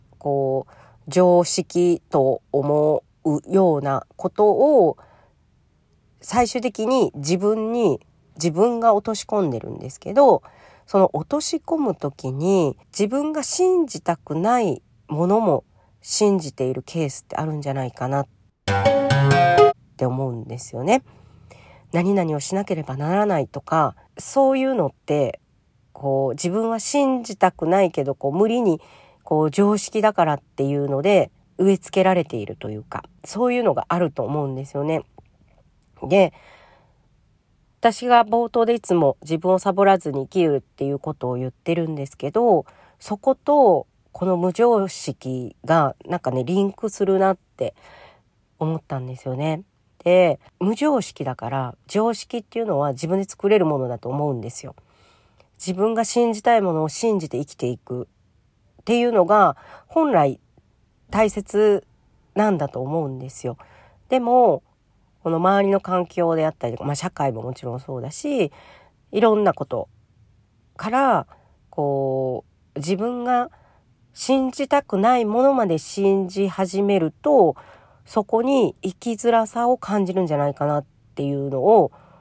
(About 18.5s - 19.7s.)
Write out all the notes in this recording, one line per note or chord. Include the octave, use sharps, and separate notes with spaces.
G2
C#4
C#3
F3
G#4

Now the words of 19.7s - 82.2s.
て思うんですよね。何々をしなければならないとかそういうのってこう自分は信じたくないけどこう無理にこう常識だからっていうので植え付けられているというかそういうのがあると思うんですよね。で私が冒頭でいつも自分をサボらずに生きるっていうことを言ってるんですけどそことこの無常識がなんかねリンクするなって思ったんですよね。で無常識だから常識っていうのは自分で作れるものだと思うんですよ。自分が信じたいものを信じて生きていくっていうのが本来大切なんだと思うんですよ。でもこの周りの環境であったりとか、まあ、社会ももちろんそうだしいろんなことからこう自分が信じたくないものまで信じ始めるとそこに生きづらさを感じるんじゃないかなっていうのを